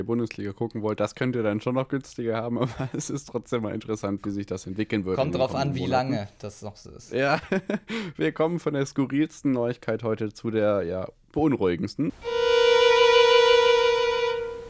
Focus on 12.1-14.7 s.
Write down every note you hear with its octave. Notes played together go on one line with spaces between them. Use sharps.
A#4 B4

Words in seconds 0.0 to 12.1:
Bundesliga gucken wollt. Das könnt ihr dann schon noch günstiger haben, aber es ist trotzdem mal interessant, wie sich das entwickeln wird. Kommt drauf an, wie Monaten. lange das noch so ist. Ja, wir kommen von der skurrilsten Neuigkeit heute zu der ja, beunruhigendsten.